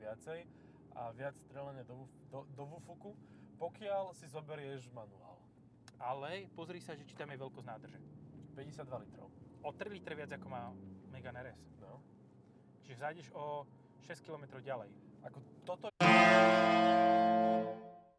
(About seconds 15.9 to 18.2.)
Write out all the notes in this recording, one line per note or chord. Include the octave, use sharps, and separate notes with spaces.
A2 F3